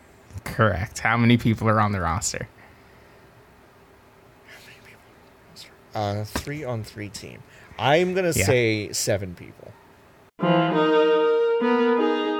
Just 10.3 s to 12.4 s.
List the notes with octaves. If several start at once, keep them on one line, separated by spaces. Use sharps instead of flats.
E3 F3
D#4 A#4
A#4
B3 A#4
D#4 G#4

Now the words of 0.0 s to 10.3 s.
Correct. How many people are on the roster? On a three on three team. I'm gonna Yeah. say seven people.